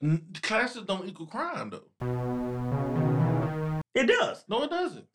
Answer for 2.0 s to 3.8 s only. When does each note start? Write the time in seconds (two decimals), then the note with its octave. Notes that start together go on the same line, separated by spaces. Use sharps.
2.01 B2
2.72 C#3
2.96 D#3
3.19 E3
3.42 D#3
3.65 D#3